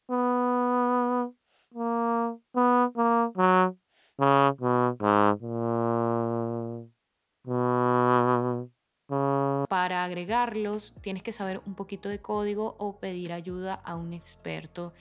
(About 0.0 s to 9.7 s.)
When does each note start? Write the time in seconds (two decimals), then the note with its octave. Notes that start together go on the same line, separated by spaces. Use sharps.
0.11 B3
1.74 A#3
2.56 B3
2.97 A#3
3.38 F#3
4.20 C#3
4.61 B2
5.02 G#2
5.42 A#2
7.47 B2
9.11 C#3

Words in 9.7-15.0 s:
para agregarlos tienes que saber un poquito de código o pedir ayuda a un experto